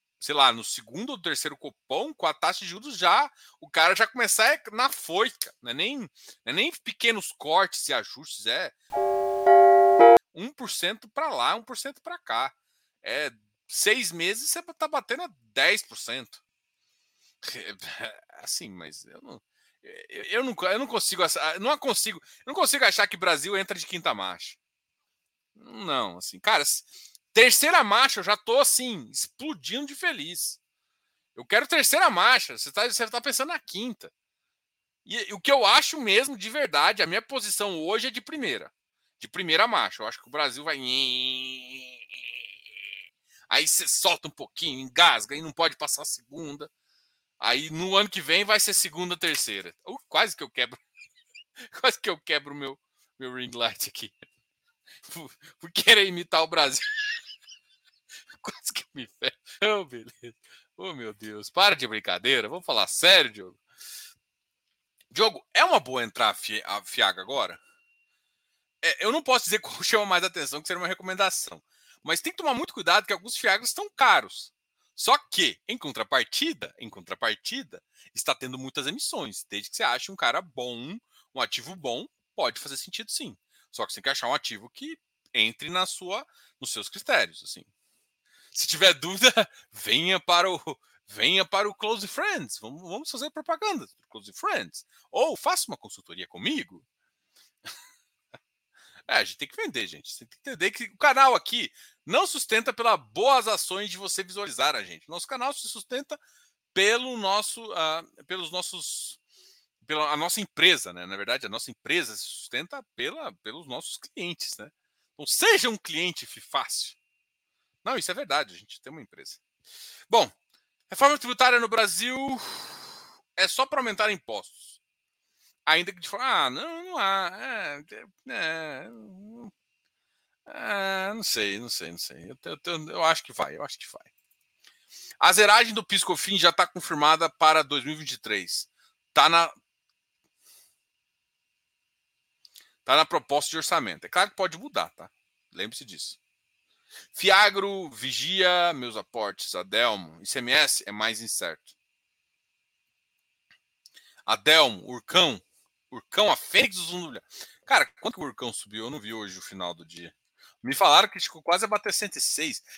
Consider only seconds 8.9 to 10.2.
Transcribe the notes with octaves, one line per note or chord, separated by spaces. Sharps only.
G4 D5 F5 G#5
G4 D5 F5 G#5
F4 A#4 F5 G#5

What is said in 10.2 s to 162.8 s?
1% para lá, 1% para cá. É seis meses você está batendo a 10%. Assim, mas eu não. Eu não, eu não consigo, não consigo, eu não consigo achar que Brasil entra de quinta marcha. Não, assim, cara, terceira marcha eu já tô assim, explodindo de feliz. Eu quero terceira marcha, você tá, você tá pensando na quinta. E, e o que eu acho mesmo, de verdade, a minha posição hoje é de primeira. De primeira marcha. Eu acho que o Brasil vai. Aí você solta um pouquinho, engasga e não pode passar a segunda. Aí no ano que vem vai ser segunda, terceira. Uh, quase que eu quebro. quase que eu quebro o meu, meu ring light aqui. Por, por querer imitar o Brasil. quase que eu me ferro. Oh, beleza. Oh, meu Deus. Para de brincadeira. Vamos falar sério, Diogo. Diogo, é uma boa entrar a Fiaga agora? É, eu não posso dizer qual chama mais atenção, que seria uma recomendação. Mas tem que tomar muito cuidado que alguns Fiagras estão caros. Só que, em contrapartida, em contrapartida, está tendo muitas emissões. Desde que você ache um cara bom, um ativo bom, pode fazer sentido sim. Só que você tem que achar um ativo que entre na sua, nos seus critérios, assim. Se tiver dúvida, venha para o venha para o Close Friends. Vamos, vamos fazer propaganda do Close Friends. Ou faça uma consultoria comigo. É, a gente tem que vender, gente. Você tem que entender que o canal aqui não sustenta pelas boas ações de você visualizar a gente. Nosso canal se sustenta pelo nosso, uh, pelos nossos, pela a nossa empresa, né? Na verdade, a nossa empresa se sustenta pela, pelos nossos clientes, né? Então, seja um cliente fácil. Não, isso é verdade. A gente tem uma empresa. Bom, reforma tributária no Brasil é só para aumentar impostos. Ainda que de forma, ah, não, não há. É, é, é, não sei, não sei, não sei. Eu, eu, eu, acho que vai, eu acho que vai. A zeragem do Piscofim já está confirmada para 2023. Está na. Está na proposta de orçamento. É claro que pode mudar, tá? Lembre-se disso. Fiagro, Vigia, meus aportes, Adelmo, ICMS é mais incerto. Adelmo, Urcão, Urcão, a Fênix dos Zundulha. Cara, quanto que o Urcão subiu? Eu não vi hoje o final do dia. Me falaram que ficou quase a bater 106.